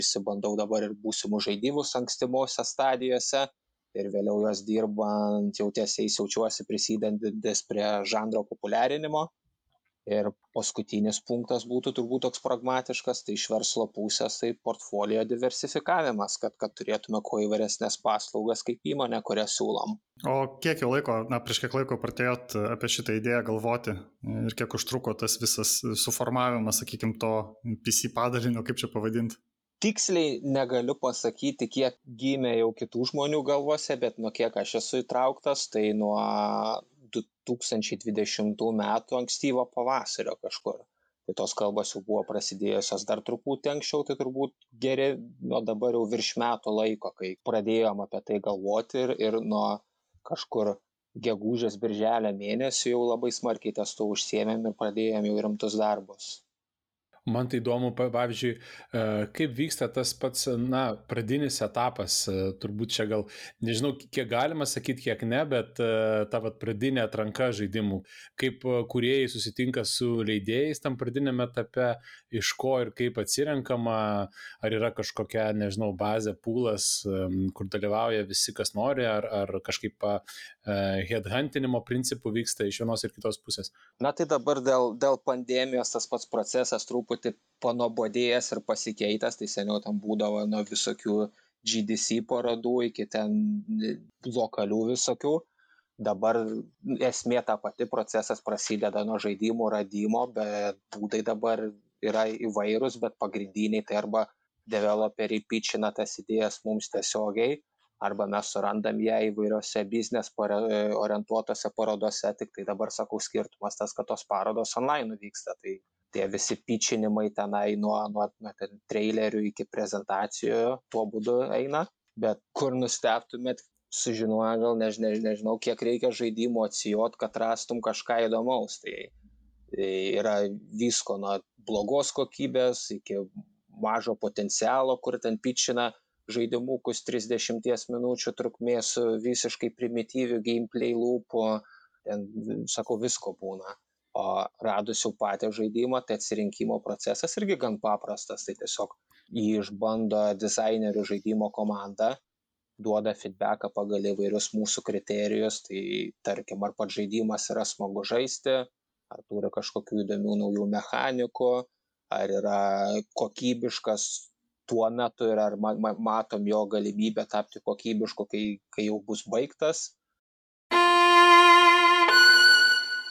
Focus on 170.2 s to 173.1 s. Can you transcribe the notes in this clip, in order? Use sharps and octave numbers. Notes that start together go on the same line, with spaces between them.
F4
F#6